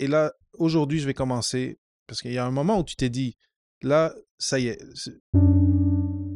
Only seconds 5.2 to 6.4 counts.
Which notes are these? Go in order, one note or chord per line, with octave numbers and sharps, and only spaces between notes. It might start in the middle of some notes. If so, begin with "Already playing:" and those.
F#2 C#4 D4